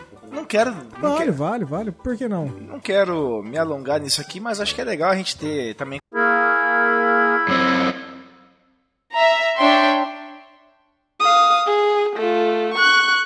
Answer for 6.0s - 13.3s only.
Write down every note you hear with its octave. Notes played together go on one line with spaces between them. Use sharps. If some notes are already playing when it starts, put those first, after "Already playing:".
A#3 E4 G#4 A#4
F#2 C4
E5 A#5
D4 C#5 E5 G5 C6
F5 D#6
G#4
A3 F4
C#6 F#6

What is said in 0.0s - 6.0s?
Não quero, não Vale, quero, vale, vale. Por que não? não quero me alongar nisso aqui, mas acho que é legal a gente ter também